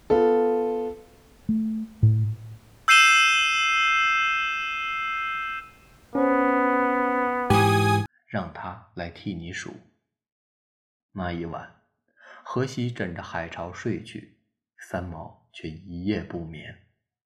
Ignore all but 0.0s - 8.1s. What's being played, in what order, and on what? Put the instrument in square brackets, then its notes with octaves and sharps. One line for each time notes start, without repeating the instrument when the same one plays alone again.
[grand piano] B3 F4 A4
[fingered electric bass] A3
A2
[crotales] E6 G6 C7 D#7 E7 G7
[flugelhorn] B3 [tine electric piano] C#4 C5
[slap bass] G#2 E3 [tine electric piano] G4 [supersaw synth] G#5 D#6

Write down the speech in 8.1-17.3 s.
让他来替你数。”那一晚，荷西枕着海潮睡去，三毛却一夜不眠。